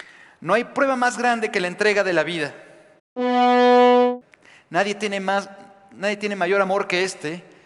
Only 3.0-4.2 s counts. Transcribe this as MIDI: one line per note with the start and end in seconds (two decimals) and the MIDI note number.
3.19 4.09 59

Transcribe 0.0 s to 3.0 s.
No hay prueba más grande que la entrega de la vida.